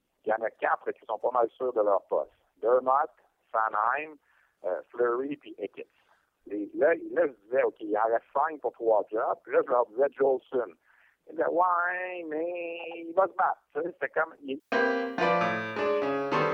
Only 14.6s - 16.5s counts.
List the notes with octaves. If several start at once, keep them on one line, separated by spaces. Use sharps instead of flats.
A#3 C4 G4 B4
F3 F4 B4 D5
A2
G#3 D4
C#3 C#4
D#3 G3 B3 A4 C5 C#6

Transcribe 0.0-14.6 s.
qu'il y en a quatre qui sont pas mal sûrs de leur poste. Dermott, Sanheim, euh, Fleury puis. Les- là, là, je disais, OK, il en reste cinq pour trois jobs. Puis là, je leur disais Jolson. Ils disaient, ouais, mais il va se battre. C'était comme,